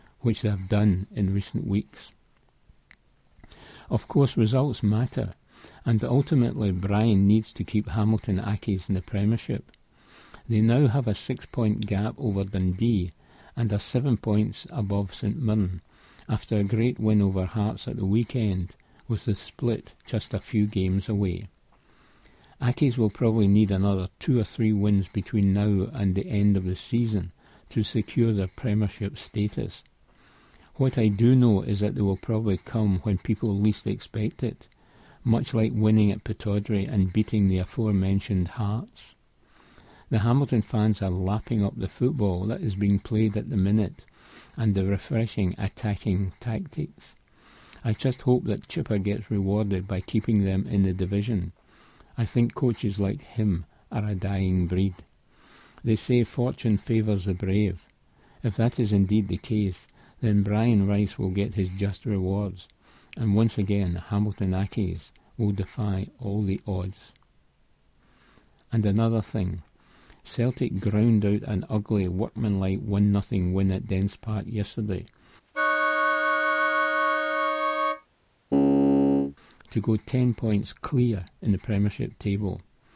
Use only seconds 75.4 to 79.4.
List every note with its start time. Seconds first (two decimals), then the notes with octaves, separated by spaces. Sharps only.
75.57 D#4 C#5 C#6 F#6
78.52 C#2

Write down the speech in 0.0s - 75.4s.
which they have done in recent weeks. Of course, results matter, and ultimately Brian needs to keep Hamilton Accies in the Premiership. They now have a six point gap over Dundee and are seven points above St Mirren after a great win over Hearts at the weekend, with the split just a few games away. Accies will probably need another two or three wins between now and the end of the season to secure their Premiership status. What I do know is that they will probably come when people least expect it, much like winning at Pittodrie and beating the aforementioned Hearts. The Hamilton fans are lapping up the football that is being played at the minute and the refreshing attacking tactics. I just hope that Chipper gets rewarded by keeping them in the division. I think coaches like him are a dying breed. They say fortune favours the brave. If that is indeed the case, then Brian Rice will get his just rewards, and once again Hamilton Accies will defy all the odds. And another thing, Celtic ground out an ugly workmanlike one nothing win at Dens Park yesterday